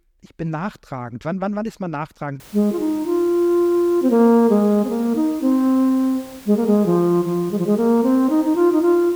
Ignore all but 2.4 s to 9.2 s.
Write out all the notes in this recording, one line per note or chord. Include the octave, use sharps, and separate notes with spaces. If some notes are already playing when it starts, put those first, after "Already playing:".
G#3
F4
D#4
F4
C4
A#3
G#3
C4
A#3
D#4
C4
G#3
A#3
G#3
F3
F3
G#3
F3
G#3
A#3
C4
D#4
D#4
F4
D#4
F4